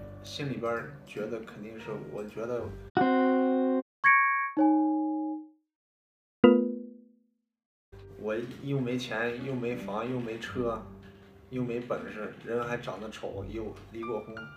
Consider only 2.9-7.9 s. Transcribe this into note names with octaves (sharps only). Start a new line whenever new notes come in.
C4 F#4
C#6 G#6 A#6 C#7 D7
D#4 C#5 G#5
A3 B3 F4 A#4 B4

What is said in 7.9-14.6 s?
我又没钱，又没房，又没车，又没本事，人还长得丑，又离过婚，